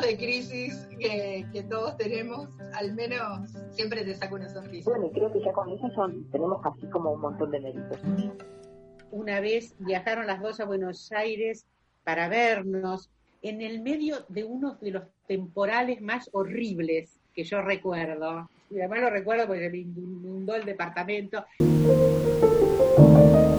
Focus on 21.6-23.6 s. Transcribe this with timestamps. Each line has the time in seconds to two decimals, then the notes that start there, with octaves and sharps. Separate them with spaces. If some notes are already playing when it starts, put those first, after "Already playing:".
Already playing: F2 D#3 A#3
21.84 A#4
21.89 C5
22.24 A#4
22.42 A4
22.61 G4
22.79 C5
22.97 D#2 D#3 A3 C4 D5
23.15 D5
23.33 D#5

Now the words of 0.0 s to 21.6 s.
de crisis que, que todos tenemos, al menos siempre te saca una sonrisa. Bueno, y creo que ya con eso son, tenemos así como un montón de méritos. Una vez viajaron las dos a Buenos Aires para vernos en el medio de uno de los temporales más horribles que yo recuerdo. Y además lo recuerdo porque me inundó el departamento